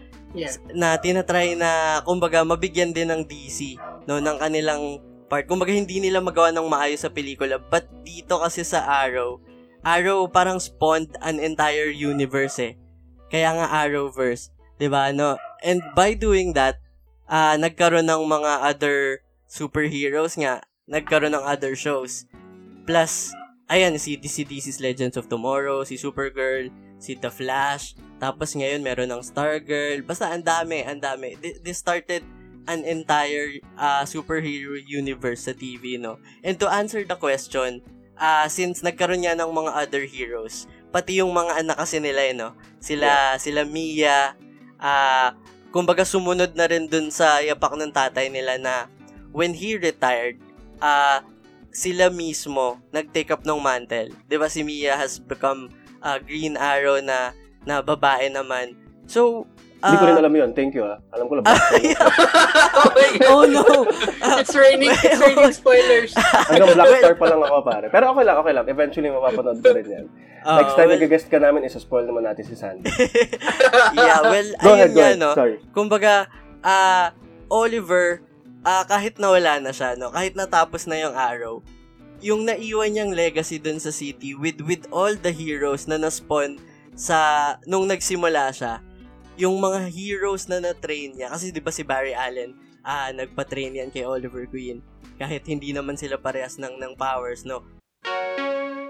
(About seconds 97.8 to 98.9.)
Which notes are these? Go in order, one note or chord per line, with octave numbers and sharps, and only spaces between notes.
F#4 A#4 C#5
C#4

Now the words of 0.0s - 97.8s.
Yeah. na tinatry na kumbaga mabigyan din ng DC no ng kanilang part. Kumbaga hindi nila magawa ng maayos sa pelikula but dito kasi sa Arrow, Arrow parang spawned an entire universe eh. Kaya nga Arrowverse, 'di ba? No? And by doing that, ah nagkaroon ng mga other superheroes nga, nagkaroon ng other shows. Plus, ayan, si, si DC's Legends of Tomorrow, si Supergirl, si The Flash, tapos ngayon meron ng Stargirl. Basta ang dami, ang dami. Th- This started an entire uh, superhero universe sa TV, no? And to answer the question, uh, since nagkaroon niya ng mga other heroes, pati yung mga anak kasi nila, eh, no? Sila, sila Mia, ah, kumbaga sumunod na rin dun sa yapak ng tatay nila na when he retired, ah, sila mismo nag-take up ng mantle. ba si Mia has become a Green Arrow na na babae naman. So, Hindi ko rin alam yun. Thank you, ah. Alam ko lang. oh my God. oh no. Ah, It's raining, it's raining spoilers. Hanggang Black Star pa lang ako, pare. Pero okay lang, okay lang. Eventually, mapapanood ko rin yan. ah, Next time, well, nag-guest ka namin, isa-spoil naman natin si Sandy. yeah, well, Go ayun ahead, go nga, ahead. no? Sorry. Kumbaga, ah Oliver, ah kahit nawala na siya, no? Kahit natapos na yung araw, yung naiwan niyang legacy dun sa city with with all the heroes na na-spawn sa nung nagsimula siya, yung mga heroes na na-train niya, kasi di ba si Barry Allen, ah nagpa-train yan kay Oliver Queen, kahit hindi naman sila parehas ng, ng powers, no?